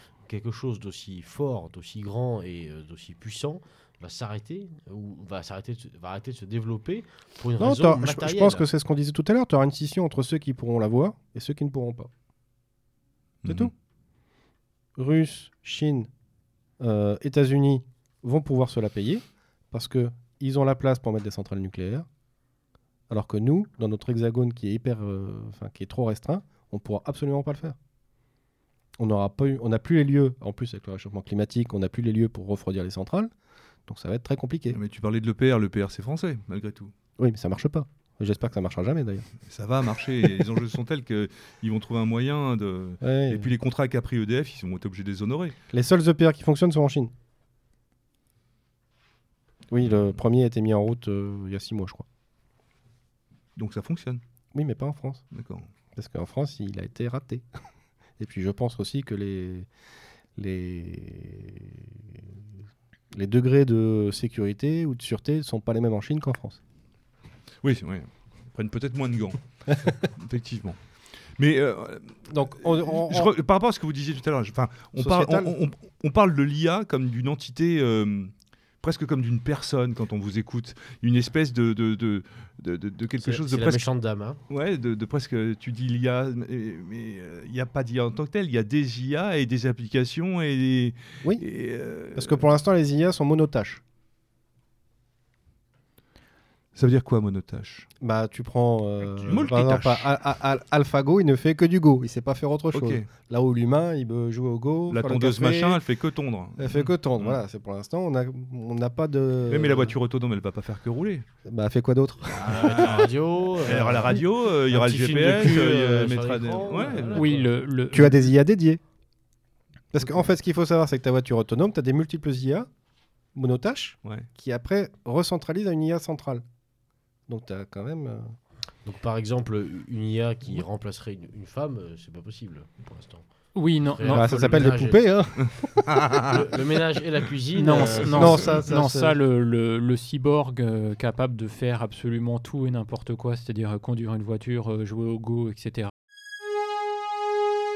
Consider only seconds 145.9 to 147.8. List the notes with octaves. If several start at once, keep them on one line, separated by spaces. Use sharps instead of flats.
G#6
G#4
G#4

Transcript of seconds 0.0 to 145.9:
quelque chose d'aussi fort, d'aussi grand et euh, d'aussi puissant va s'arrêter ou va s'arrêter, de se- va arrêter de se développer pour une Non, raison je pense que c'est ce qu'on disait tout à l'heure. Tu auras une scission entre ceux qui pourront la voir et ceux qui ne pourront pas. C'est mhm. tout. Russes, Chine, euh, États-Unis vont pouvoir se la payer parce que ils ont la place pour mettre des centrales nucléaires. Alors que nous, dans notre hexagone qui est hyper, euh, enfin qui est trop restreint, on pourra absolument pas le faire. On n'aura pas eu, on n'a plus les lieux. En plus avec le réchauffement climatique, on n'a plus les lieux pour refroidir les centrales. Donc ça va être très compliqué. Mais tu parlais de l'EPR, l'EPR c'est français malgré tout. Oui, mais ça marche pas. J'espère que ça marchera jamais d'ailleurs. Ça va marcher. les enjeux sont tels qu'ils vont trouver un moyen de. Ouais. Et puis les contrats qu'a pris EDF, ils vont être obligés de les honorer. Les seuls EPR qui fonctionnent sont en Chine. Oui, le premier a été mis en route euh, il y a six mois, je crois. Donc ça fonctionne. Oui, mais pas en France. D'accord. Parce qu'en France, il a été raté. Et puis, je pense aussi que les, les, les degrés de sécurité ou de sûreté ne sont pas les mêmes en Chine qu'en France. Oui, vrai. Ils prennent peut-être moins de gants. Effectivement. Mais euh, Donc, on, on- Je re- par rapport à ce que vous disiez tout à l'heure, je- parle, on parle de l'IA comme d'une entité, euh, presque comme d'une personne quand on vous écoute, une espèce de, de, de, de, de- de quelque C'est- chose c'est de la presque, méchante dame. hein. ouais, de, de presque, tu dis l'IA, mais mais, euh, il n'y a pas d'IA en tant que tel, il y a des IA et des applications et, des- Oui. et, euh, Parce que pour l'instant, les IA sont monotâches. Ça veut dire quoi monotache Bah, tu prends. euh, par exemple, Al- Al- Al- AlphaGo, il ne fait que du Go. Il sait pas faire autre chose. Là où l'humain, il peut jouer au Go. La tondeuse café, machin, elle fait que tondre. Elle fait que tondre. Mm. Voilà, c'est pour l'instant, on a- on n'a pas de. Oui, mais la voiture autonome, elle va pas faire que rouler. Bah, elle fait quoi d'autre? Ah, la radio. Il y aura la radio, euh, il y aura le petit film de GPS, cul, euh, il euh, elle mettra des- l'écran, ouais, voilà. Oui, le, le- Tu as des IA dédiées. Parce qu'en fait, ce qu'il faut savoir, c'est que ta voiture autonome, tu as des multiples IA monotâches ouais. qui après recentralisent à une IA centrale. Donc, tu as quand même. euh, Donc, par exemple, une IA qui remplacerait une, une femme, euh, c'est pas possible pour l'instant. Oui, non, bah, ça le s'appelle et- poupées. Hein. le, le ménage et la cuisine. Non, euh, ça- ça, non, ça, le, le- le cyborg euh, capable de faire absolument tout et n'importe quoi, c'est-à-dire euh, conduire une voiture, euh, jouer au go, etc.